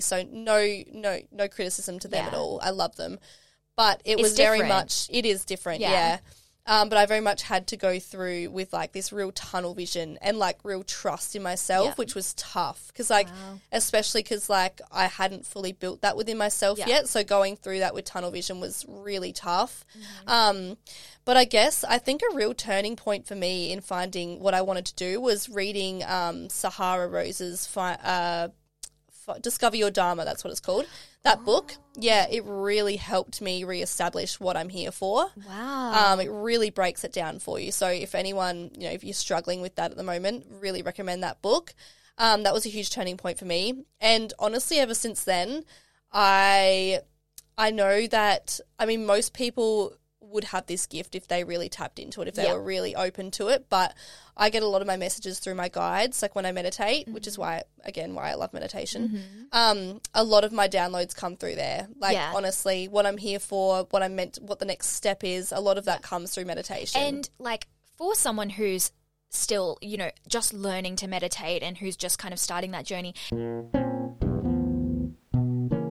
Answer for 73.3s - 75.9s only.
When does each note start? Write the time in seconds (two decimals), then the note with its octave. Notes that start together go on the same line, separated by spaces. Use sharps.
73.32 A#2
73.74 A#2 C4 C#4
74.22 E1 B1 E2 G2
74.41 A1 D#2 F3 B3
75.34 B2
75.71 C#3 E3 A#3 C#4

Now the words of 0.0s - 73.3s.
So no, no, no criticism to them Yeah. at all. I love them, but it It's was very much. It is different. Yeah. yeah. Um, but I very much had to go through with like this real tunnel vision and like real trust in myself, Yeah. which was tough because like, especially because like I hadn't fully built that within myself Yeah. yet. So going through that with tunnel vision was really tough. Mm-hmm. Um, but I guess I think a real turning point for me in finding what I wanted to do was reading um, Sahara Rose's fi- uh, Discover Your Dharma, that's what it's called. That book, yeah, it really helped me reestablish what I'm here for. Wow. Um, it really breaks it down for you. So if anyone, you know, if you're struggling with that at the moment, really recommend that book. Um, that was a huge turning point for me. And honestly, ever since then, I I know that I mean most people would have this gift if they really tapped into it, if they Yeah. were really open to it. But I get a lot of my messages through my guides, like when I meditate, which Mm-hmm. is why again why I love meditation. Um, a lot of my downloads come through there. Like Yeah. honestly, what I'm here for, what I'm meant, what the next step is, a lot of that comes through meditation. And like for someone who's still, you know, just learning to meditate and who's just kind of starting that journey,